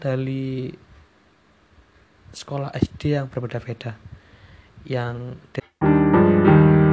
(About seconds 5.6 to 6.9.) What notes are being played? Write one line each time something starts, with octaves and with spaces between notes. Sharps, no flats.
D#2 D#3 G3 D4
G2 F3 G#3
D#2 D#3 G3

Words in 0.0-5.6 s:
dari sekolah SD yang berbeda-beda yang di